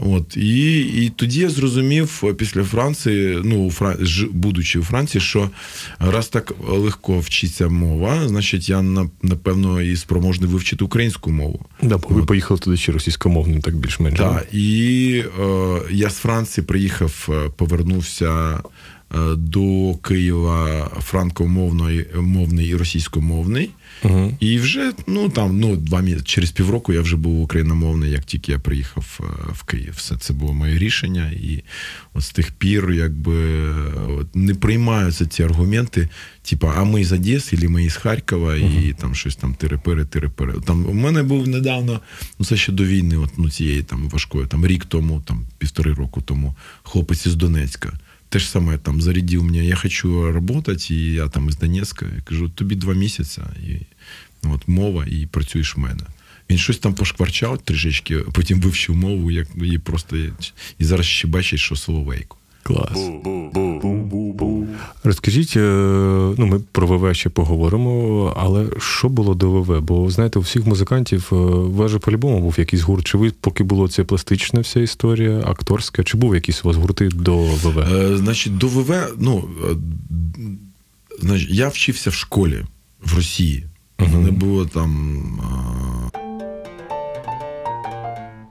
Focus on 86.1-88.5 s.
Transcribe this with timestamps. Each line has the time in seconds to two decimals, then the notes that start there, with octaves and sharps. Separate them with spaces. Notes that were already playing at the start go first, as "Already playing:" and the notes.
86.14 A3 G5
86.40 G3
86.65 F3
86.79 E3
86.90 D3 A5
87.15 C3
87.24 A#2
87.28 C3 A5
87.40 D3
87.65 A#2 A#5
87.84 A2 G5
87.91 A#2
88.04 F5
88.16 A2